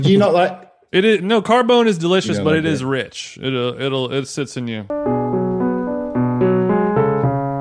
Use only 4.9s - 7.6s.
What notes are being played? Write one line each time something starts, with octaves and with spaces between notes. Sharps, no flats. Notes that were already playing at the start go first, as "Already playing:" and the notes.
Already playing: D4
B2 G#4
F#3
B3
D4
B2
F#3
G#3
C#3 A4
C#3